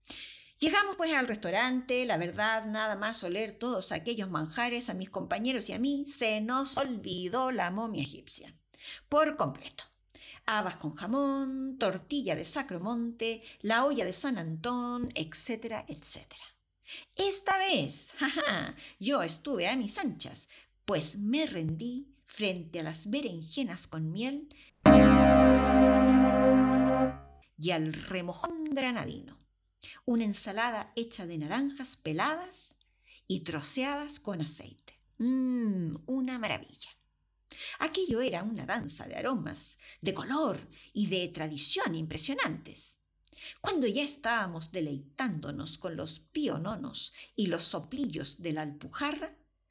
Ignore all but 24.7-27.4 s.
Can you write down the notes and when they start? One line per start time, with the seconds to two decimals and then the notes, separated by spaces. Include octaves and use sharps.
24.86 C#2 G#3 A3 C4 D4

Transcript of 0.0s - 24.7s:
Llegamos pues al restaurante, la verdad, nada más oler todos aquellos manjares a mis compañeros y a mí, se nos olvidó la momia egipcia. Por completo. habas con jamón, tortilla de Sacromonte, la olla de San Antón, etcétera, etcétera. Esta vez, jaja, yo estuve a mis anchas, pues me rendí frente a las berenjenas con miel